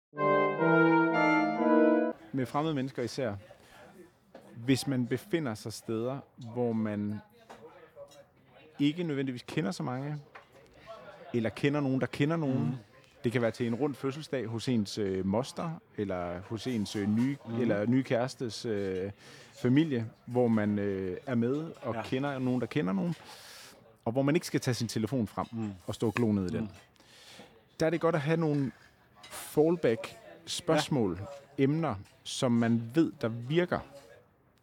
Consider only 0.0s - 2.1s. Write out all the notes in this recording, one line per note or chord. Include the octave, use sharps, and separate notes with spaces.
D3 G3 G#3 C5
E3 A#4
A3 D#4 A4 D5 F5
A#3 D#4 E4 B4